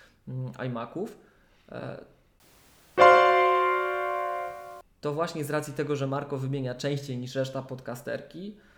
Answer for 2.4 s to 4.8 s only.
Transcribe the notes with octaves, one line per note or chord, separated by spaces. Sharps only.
F#4 C5 D5 F5 C6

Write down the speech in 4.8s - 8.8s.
to właśnie z racji tego, że Marko wymienia częściej niż reszta podcasterki,